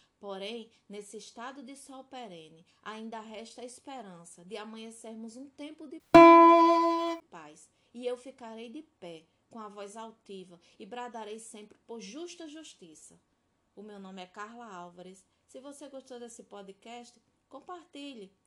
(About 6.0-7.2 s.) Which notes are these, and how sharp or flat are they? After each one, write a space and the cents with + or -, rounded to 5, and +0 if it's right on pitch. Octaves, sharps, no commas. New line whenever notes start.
E4 +30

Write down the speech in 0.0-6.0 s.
Porém, nesse estado de sol perene, ainda resta a esperança de amanhecermos um tempo de